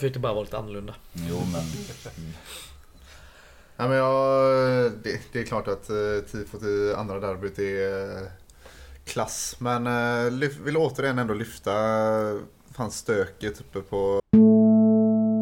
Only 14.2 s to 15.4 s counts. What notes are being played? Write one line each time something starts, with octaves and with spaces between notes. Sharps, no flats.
A3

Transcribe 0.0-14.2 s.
försökte bara vara lite annorlunda. Jo, men... Ja, men jag, det, det är klart att uh, tifot i andra derbyt är uh, klass. Men lyf, vill återigen ändå lyfta fan stöket uppe, på,